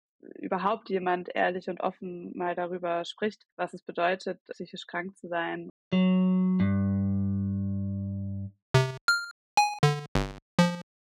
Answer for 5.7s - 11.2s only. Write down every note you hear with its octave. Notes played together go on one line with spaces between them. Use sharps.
F#3
G2
C3
F6
G#5
D3
G1
F3